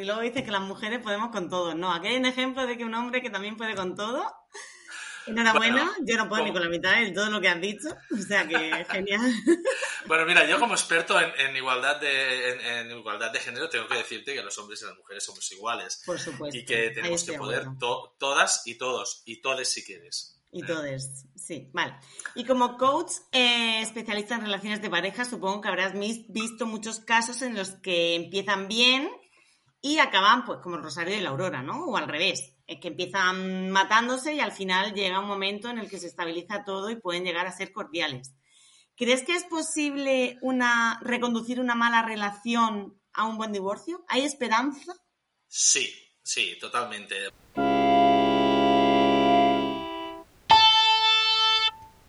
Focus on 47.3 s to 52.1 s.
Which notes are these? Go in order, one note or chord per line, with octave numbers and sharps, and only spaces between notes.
C#2 E4 G4 F5
A4 A5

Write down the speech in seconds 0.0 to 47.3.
Y luego dice que las mujeres podemos con todo, ¿no? Aquí hay un ejemplo de que un hombre que también puede con todo Enhorabuena, yo no puedo ni con la mitad de todo lo que has dicho, o sea que genial. Bueno, mira, yo como experto en, igualdad de en, igualdad de género tengo que decirte que los hombres y las mujeres somos iguales. Por supuesto. Y que tenemos que poder todas y todos, y todes si quieres. Y todes, sí, vale. Y como coach eh, especialista en relaciones de pareja, supongo que habrás visto muchos casos en los que empiezan bien y acaban pues como Rosario y la Aurora, ¿no? O al revés que empiezan matándose y al final llega un momento en el que se estabiliza todo y pueden llegar a ser cordiales. ¿Crees que es posible reconducir una mala relación a un buen divorcio? ¿Hay esperanza? Sí, sí, totalmente.